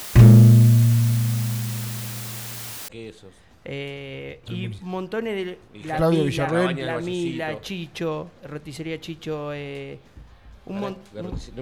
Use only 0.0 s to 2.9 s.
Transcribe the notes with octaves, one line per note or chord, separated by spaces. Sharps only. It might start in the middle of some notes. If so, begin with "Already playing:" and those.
A#2 G#3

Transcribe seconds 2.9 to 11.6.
quesos. eh, y montones de Y la Claudio Mila, Villarreal. la Mila. Chicho, Roticería Chicho, eh, un la roticería- No